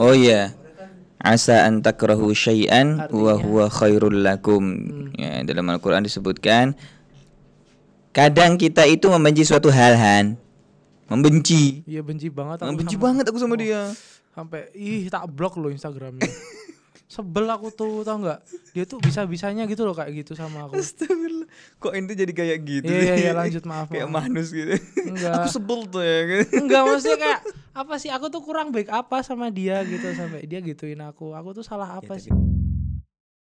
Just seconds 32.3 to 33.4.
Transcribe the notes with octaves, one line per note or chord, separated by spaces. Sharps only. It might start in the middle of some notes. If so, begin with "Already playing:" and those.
F1 C2